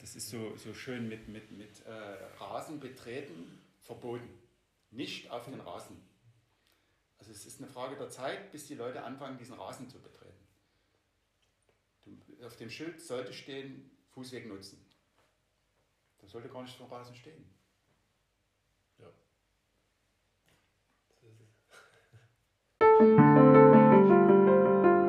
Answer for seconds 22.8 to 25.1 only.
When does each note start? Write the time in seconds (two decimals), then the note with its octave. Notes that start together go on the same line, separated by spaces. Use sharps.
22.81 A4
23.00 A3
23.18 D3
23.36 C4
23.54 A4
23.73 A3
23.92 G3
24.10 F4
24.28 G3
24.47 C5
24.65 G3
24.84 F4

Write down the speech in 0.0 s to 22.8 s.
das ist so, so schön mit, mit, mit äh, Rasen betreten, verboten. Nicht auf den Rasen. Also es ist eine Frage der Zeit, bis die Leute anfangen, diesen Rasen zu betreten. Du, auf dem Schild sollte stehen, Fußweg nutzen. Da sollte gar nicht so ein Rasen stehen. Ja. Das ist es.